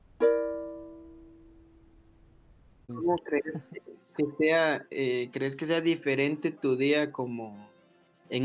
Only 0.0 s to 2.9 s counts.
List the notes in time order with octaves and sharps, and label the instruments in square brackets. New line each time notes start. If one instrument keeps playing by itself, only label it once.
[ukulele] E4 A#4 D5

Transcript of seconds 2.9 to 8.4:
cómo crees que sea, eh, crees que sea diferente tu día como en